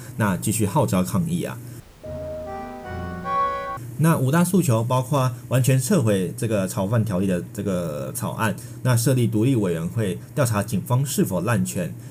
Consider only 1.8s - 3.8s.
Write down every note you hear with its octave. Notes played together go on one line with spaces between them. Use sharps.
E2 A#2 C#3 D#5
A3 B3 G4
F2 B2 G3 F#4 F#5
A1 E2 E3 B4 C#5 G5 C#6